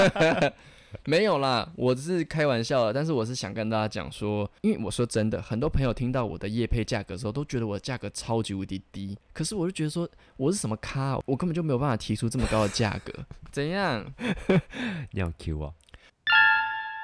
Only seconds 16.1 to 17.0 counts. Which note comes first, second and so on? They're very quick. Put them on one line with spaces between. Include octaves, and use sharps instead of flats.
A6 F6 A5 G#6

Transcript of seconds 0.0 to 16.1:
没有啦，我只是开玩笑的，但是我是想跟大家讲说，因为我说真的，很多朋友听到我的夜配价格的时候，都觉得我的价格超级无敌低，可是我就觉得说我是什么咖啊，我根本就没有办法提出这么高的价格，怎样？你好 Q 啊。